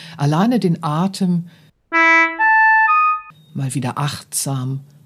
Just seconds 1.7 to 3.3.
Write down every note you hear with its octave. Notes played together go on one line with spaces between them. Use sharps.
E4
A5
D#6